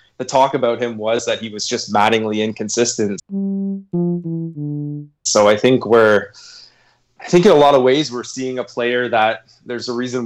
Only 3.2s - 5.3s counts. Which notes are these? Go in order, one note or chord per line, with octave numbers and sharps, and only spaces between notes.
G3
F3
E3
D3